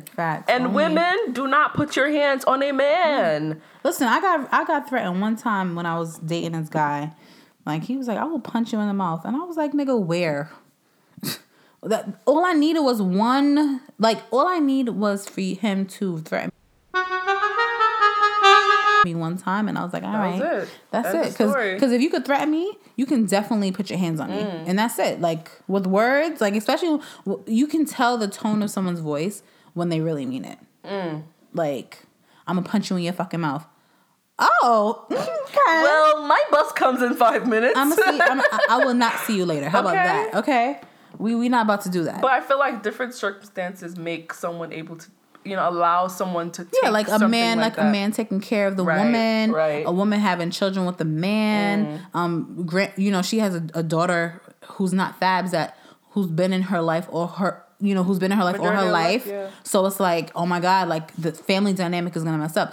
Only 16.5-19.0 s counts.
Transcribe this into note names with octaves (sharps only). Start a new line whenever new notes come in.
F#4
F#4
G4
G#4
A#4
A4
G#4
G#4
G4
G#4
G#4
G#4